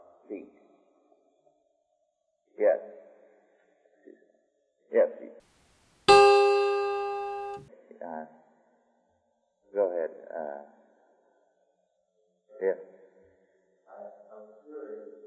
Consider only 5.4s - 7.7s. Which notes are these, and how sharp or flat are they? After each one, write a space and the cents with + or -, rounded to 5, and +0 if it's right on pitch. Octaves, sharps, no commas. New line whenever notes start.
G4 +45 C5 +25